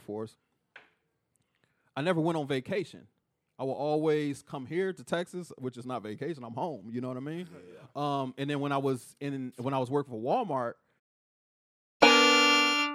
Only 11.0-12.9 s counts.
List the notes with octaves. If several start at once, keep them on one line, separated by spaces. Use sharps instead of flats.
B3 D4 A#4 G#5 F6